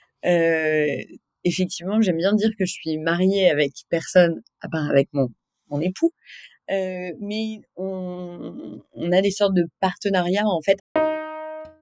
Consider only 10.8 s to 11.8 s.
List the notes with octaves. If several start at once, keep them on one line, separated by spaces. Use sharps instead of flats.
D#4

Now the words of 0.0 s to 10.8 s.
Euh, effectivement, j'aime bien dire que je suis mariée avec personne, à part avec mon, mon époux. Euh, mais on, on, a des sortes de partenariats en fait.